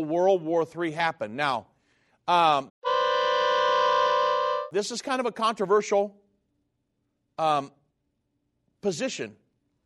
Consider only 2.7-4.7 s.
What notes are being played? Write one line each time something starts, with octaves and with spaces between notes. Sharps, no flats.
B4 C5 D5